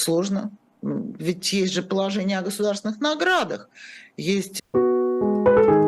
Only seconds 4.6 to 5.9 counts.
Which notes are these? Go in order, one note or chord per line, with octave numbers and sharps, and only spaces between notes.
B3 F#4
G#3
B4
A4
D#3 G#4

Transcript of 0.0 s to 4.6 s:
сложно, ведь есть же положение о государственных наградах, есть